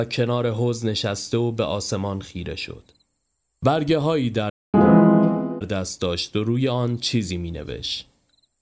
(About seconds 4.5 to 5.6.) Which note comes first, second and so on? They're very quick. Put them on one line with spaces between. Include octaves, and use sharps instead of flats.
G#3 F3 B3 C4 E3